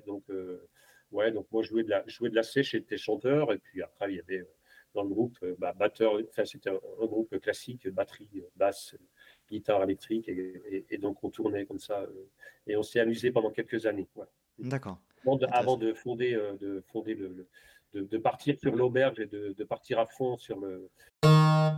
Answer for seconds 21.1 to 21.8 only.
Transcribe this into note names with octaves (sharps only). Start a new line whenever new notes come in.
D#3